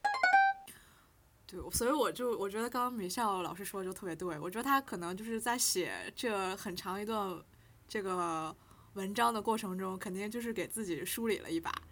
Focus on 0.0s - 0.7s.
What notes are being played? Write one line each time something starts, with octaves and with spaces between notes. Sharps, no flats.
G#5
C6
F#5
G5